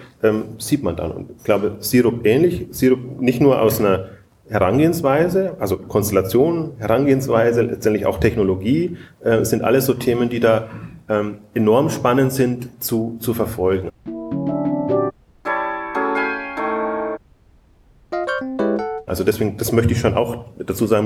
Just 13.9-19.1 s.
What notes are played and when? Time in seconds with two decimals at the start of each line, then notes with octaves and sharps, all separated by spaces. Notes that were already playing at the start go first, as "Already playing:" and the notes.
14.06 A#3 E4
14.31 D3 F#3 C#4
14.47 D4 E5
14.65 E3 C4 D4
14.88 A#2 F#4 G4 D5
15.45 G3 E4 C#5 A5
15.94 F#3 A3 C#4 G#4
16.15 F5 G5 G#5 B5
16.57 A2 D#3 A3
18.12 F4 D#5 F5
18.27 C5 D5 C#6 F6 G6
18.41 C4
18.59 G#3 E4 G4 B4 C#5
18.79 A4 F#5